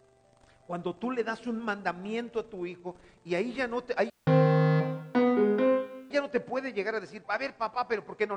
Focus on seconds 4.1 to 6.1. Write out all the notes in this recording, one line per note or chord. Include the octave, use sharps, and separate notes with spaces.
D#3 C4
B3
G#3
C4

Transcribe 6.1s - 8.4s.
ya no te puede llegar a decir, a ver papá, pero ¿por qué no?